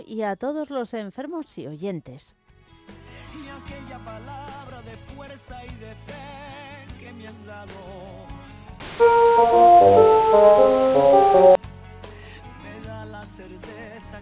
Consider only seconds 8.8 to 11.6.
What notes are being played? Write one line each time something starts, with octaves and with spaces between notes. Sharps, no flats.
A#4
A#3
F4
G2
A4
G#3
C4
C#3
G4
F#3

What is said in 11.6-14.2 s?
Me da la certeza